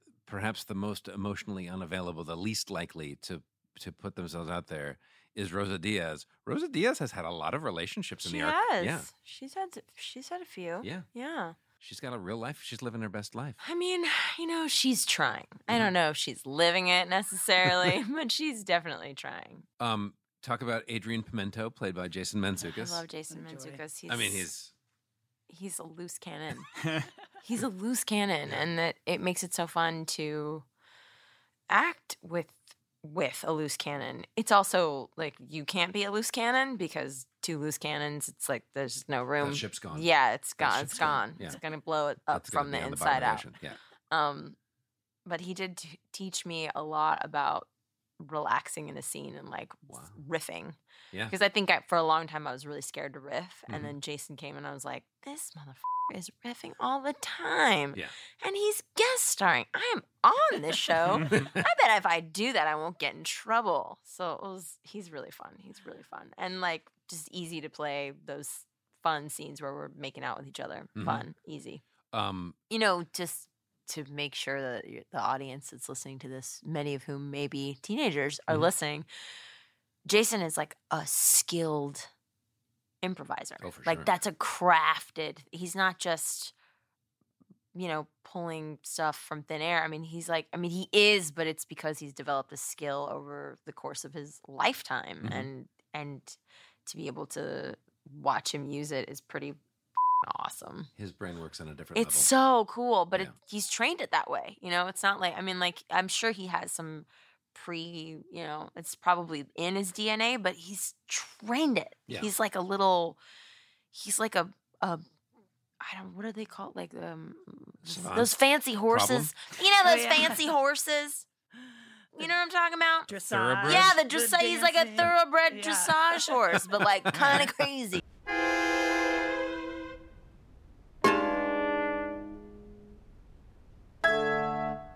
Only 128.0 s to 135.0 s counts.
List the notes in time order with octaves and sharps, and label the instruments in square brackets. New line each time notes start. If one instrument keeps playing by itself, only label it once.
[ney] E4 [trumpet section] F4 G5 [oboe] G#4 [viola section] B4 C5
[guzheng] G#3 F4 A5 [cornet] D4 [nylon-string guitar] D#4 G#4 B4 [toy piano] G4
[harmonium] D3 A3 [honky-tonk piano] E5 G#6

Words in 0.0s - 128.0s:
perhaps the most emotionally unavailable, the least likely to to put themselves out there, is Rosa Diaz. Rosa Diaz has had a lot of relationships in She the has. Yeah, She's had she's had a few. Yeah. Yeah. she's got a real life. She's living her best life. I mean, you know, she's trying. I Mm-hmm. don't know if she's living it necessarily, but she's definitely trying. Um, talk about Adrian Pimento, played by Jason Mantzoukas. I love Jason What. Mantzoukas. He's I mean, he's he's a loose cannon. he's a loose cannon, and that it makes it so fun to act with with a loose cannon. It's also like you can't be a loose cannon because two loose cannons, it's like there's no room. That ship's gone. Yeah, it's That gone. It's gone. gone. Yeah. It's gonna blow it up that's from the inside bottom out. of the ocean. Yeah. Um, but he did t- teach me a lot about relaxing in a scene and like Wow. riffing. Yeah. Because I think I, for a long time I was really scared to riff, Mhm. and then Jason came and I was like, "This motherfucker is riffing all the time, Yeah. and he's guest starring. I am on this show. I bet if I do that, I won't get in trouble." So it was. He's really fun. He's really fun, and like just easy to play those fun scenes where we're making out with each other. Mhm. Fun, easy Um, you know, just to make sure that the audience that's listening to this, many of whom may be teenagers, are Mhm. listening. Jason is like a skilled improviser. Oh, like sure. that's a crafted. He's not just you know pulling stuff from thin air. I mean, he's like I mean, he is, but it's because he's developed a skill over the course of his lifetime Mhm. and and to be able to watch him use it is pretty awesome. His brain works on a different It's so cool, but it, he's trained it that way. You know, it's not like I mean, like I'm sure he has some pre, you know, it's probably in his DNA, but he's trained it. Yeah. He's like a little, he's like a a. I don't. What do they call it? Like um, those fancy horses. You know Oh, those yeah. fancy horses. You know what I'm talking about? Dressage. Yeah, the The dressage. He's like a thoroughbred Yeah. dressage horse, but like kind of crazy.